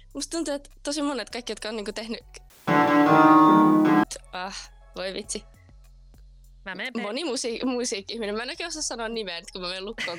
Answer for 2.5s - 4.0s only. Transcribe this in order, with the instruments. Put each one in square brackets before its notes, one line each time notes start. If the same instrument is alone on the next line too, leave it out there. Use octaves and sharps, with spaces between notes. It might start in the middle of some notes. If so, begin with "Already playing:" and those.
[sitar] D3 [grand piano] E3 A3 D4 F#4
[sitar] D3
[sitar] D#3 [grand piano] E3 A3 D4 F#4
[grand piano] F3 G#3 B3
[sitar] D3 [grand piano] F3 G#3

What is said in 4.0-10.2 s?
Ah, voi vitsi. Mä menen, pe- Moni musiik- musiikki-ihminen. Mä en oikein osaa sanoa nimeä nyt, kun mä menen lukkoon.